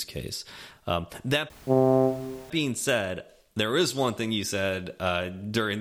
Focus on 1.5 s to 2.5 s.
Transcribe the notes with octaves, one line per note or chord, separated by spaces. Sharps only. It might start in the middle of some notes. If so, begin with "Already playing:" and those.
C3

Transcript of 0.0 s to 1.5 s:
case. Um, that